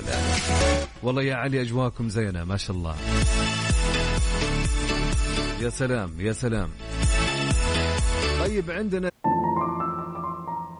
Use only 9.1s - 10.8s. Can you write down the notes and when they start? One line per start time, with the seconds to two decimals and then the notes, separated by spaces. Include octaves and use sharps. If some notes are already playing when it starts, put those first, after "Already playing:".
9.24 F2 E3 A3 C4 A5
9.44 A#5
9.56 C6
9.61 D6
9.80 E6
9.99 D6
10.15 D6
10.24 C6
10.47 A#5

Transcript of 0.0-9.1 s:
لا. والله يا علي أجواكم زينة ما شاء الله. يا سلام يا سلام. طيب عندنا